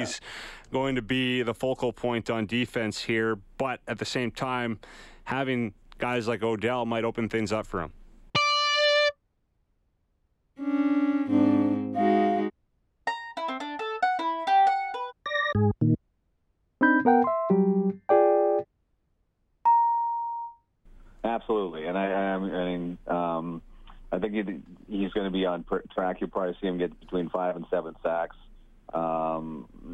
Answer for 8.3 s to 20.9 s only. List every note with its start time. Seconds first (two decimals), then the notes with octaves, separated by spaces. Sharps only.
8.36 D5
10.60 C#4 D4
11.29 G#2 C4 D4
11.95 G#3 D#4 F#4 F5
13.07 A#5
13.37 E4
13.48 C4
13.60 D4
13.79 A4
14.02 F#5
14.19 E4
14.47 G4
14.67 F#5
14.94 B4
15.26 D5 A#6
15.55 G#2 G#4
15.81 A#2 D#3
16.81 C4 D4 D#4 B5 G6
17.05 B3 A#4 F#5 G5
17.24 E5 C6
17.50 F#3 G3 G4
18.09 F4 G#4 D5 G5
19.65 A#5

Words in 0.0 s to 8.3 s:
he's going to be the focal point on defense here, but at the same time, having guys like Odell might open things up for him.